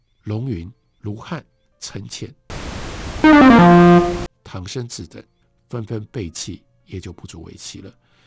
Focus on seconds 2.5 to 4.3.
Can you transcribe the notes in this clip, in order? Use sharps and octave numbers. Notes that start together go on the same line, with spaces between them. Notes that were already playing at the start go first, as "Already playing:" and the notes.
D#4
D4
C4
A#3
F3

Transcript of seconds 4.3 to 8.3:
唐生智等，纷纷背弃，也就不足为奇了。